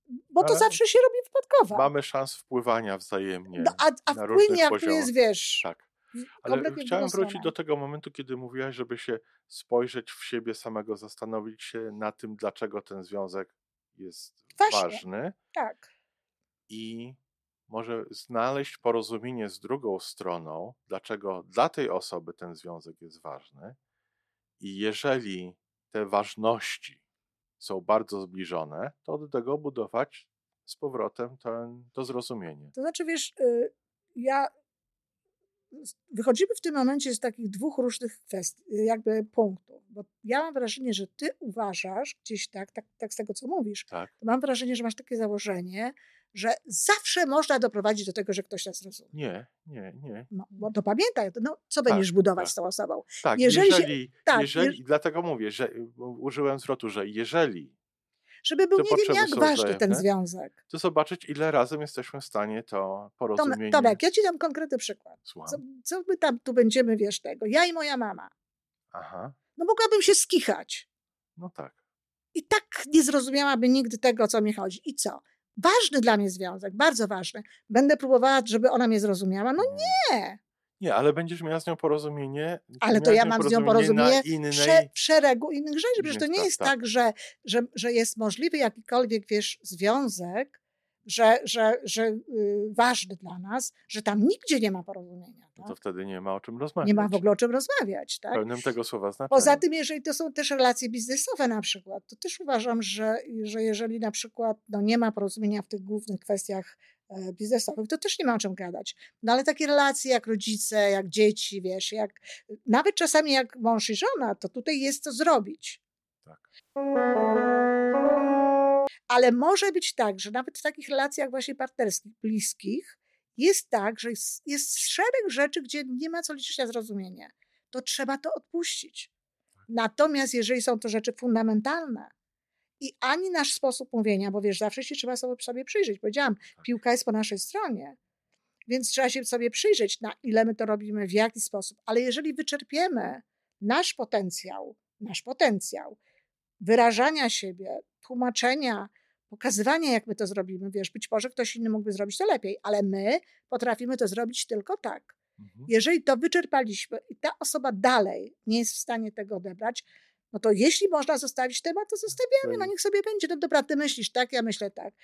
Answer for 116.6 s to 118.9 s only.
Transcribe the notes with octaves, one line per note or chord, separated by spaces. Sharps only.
C#4
B3
A3
B3
C#4
D4
C#4